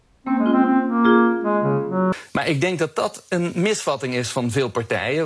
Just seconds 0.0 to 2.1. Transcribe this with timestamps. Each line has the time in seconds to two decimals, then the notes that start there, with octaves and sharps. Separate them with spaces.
0.26 A#3 C4 C#4
0.39 G#3
0.46 C#4 F4
0.53 C4
0.65 C4
0.86 A#3
1.05 F4 G#4
1.44 G#3
1.63 C#3
1.84 F#3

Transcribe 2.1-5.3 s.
Maar ik denk dat dat een misvatting is van veel partijen.